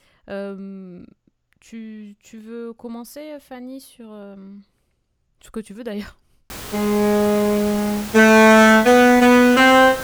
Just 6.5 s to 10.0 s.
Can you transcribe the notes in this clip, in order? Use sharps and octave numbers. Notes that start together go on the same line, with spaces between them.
G#3
A3
B3
B3
C4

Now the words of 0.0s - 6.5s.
Euh, tu, tu veux commencer, Fanny, sur euh, ce que tu veux d'ailleurs?